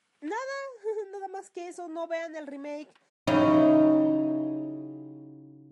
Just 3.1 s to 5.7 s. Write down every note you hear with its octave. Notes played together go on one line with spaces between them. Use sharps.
C#3 F#3 D#4 E4 G4 G#4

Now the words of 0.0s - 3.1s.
nada, nada más que eso, no vean el remake.